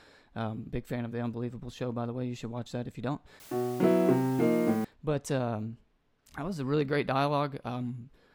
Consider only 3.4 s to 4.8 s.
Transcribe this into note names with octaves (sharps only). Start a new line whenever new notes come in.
B2
F#3 B3 E4
C3
F3 A#3 D#4
A2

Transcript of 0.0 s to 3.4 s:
Um, big fan of the Unbelievable show, by the way. You should watch that if you don't.